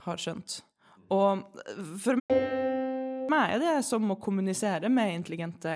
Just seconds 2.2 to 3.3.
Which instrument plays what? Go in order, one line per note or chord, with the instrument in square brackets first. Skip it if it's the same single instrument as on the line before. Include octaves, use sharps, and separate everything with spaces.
[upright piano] C4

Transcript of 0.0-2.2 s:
har skjønt? Og for